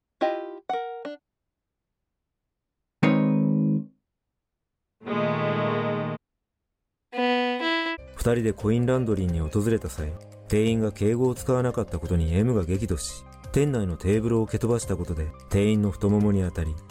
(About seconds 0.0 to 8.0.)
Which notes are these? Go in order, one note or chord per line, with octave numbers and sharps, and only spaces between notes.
E4 F4 G4 D#5
A#4 F#5
D4
D#3 G#3 C4 D#4 B4 C#5
A#2 D#3 G#3 A3
B3
E4